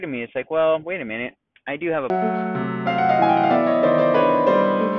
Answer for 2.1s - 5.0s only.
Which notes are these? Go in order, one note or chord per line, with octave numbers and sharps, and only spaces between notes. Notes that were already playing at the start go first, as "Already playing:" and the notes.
Already playing: F#3 E5 F#5
A3
C3
C4 F5
F#5
D#5 F5
E3 G#5
G5
F#5
F5
B3 D5 E5
C#5 D#5
D#3 C5 D5
C5 D5
D4 B4 C#5
G3 C5 D5
A3